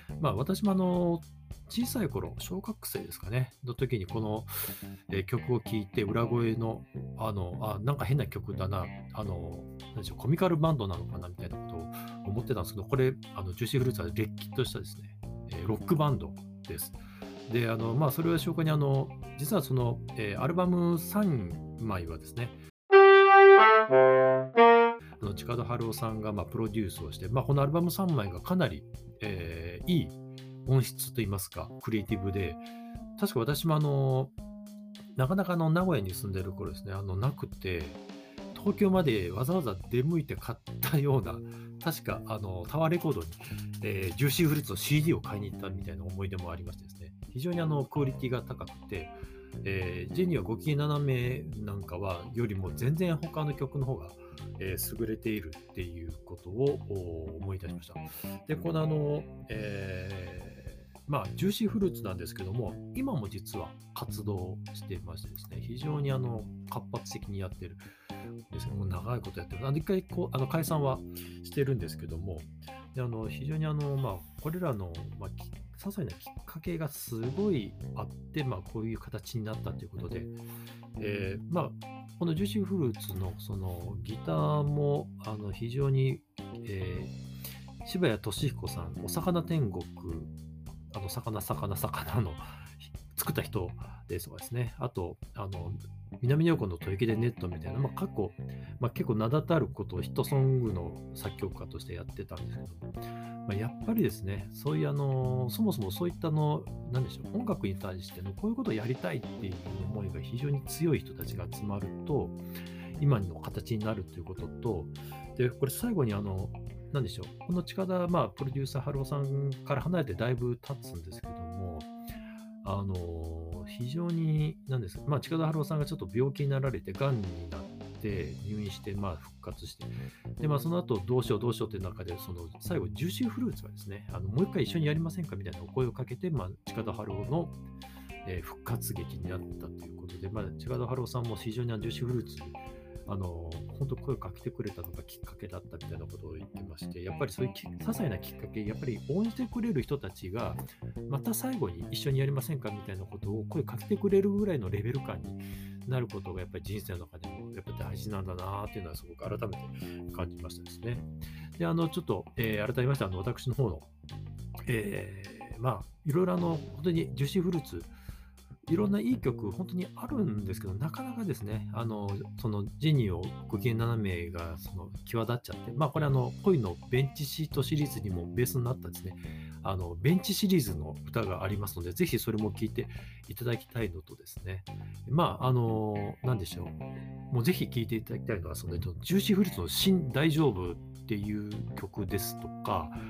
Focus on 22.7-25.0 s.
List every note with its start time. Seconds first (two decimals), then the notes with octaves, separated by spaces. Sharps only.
22.92 G4
23.57 A3
23.89 C3
24.56 A#3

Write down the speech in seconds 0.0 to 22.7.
まあ私もあの、小さい頃、小学生ですかね、の時にこの、えー曲を聴いて、裏声の、あの、あ、なんか変な曲だな、あの、なんでしょう、コミカルバンドなのかなみたいなことを思ってたんですけど、これ、あの、ジューシーフルーツはれっきとしたですね、ロックバンドです。で、あの、まあ、それは証拠に、あの、実はその、えーアルバム3枚はですね、